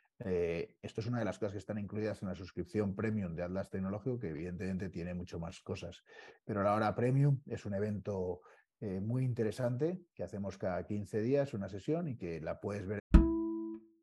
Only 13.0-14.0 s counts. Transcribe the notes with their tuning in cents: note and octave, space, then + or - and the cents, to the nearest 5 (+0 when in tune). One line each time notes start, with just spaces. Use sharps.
A3 -10 E4 +0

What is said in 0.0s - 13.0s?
eh, esto es una de las cosas que están incluidas en la suscripción premium de Atlas Tecnológico, que evidentemente tiene mucho más cosas. Pero la hora premium es un evento eh, muy interesante que hacemos cada 15 días, una sesión, y que la puedes ver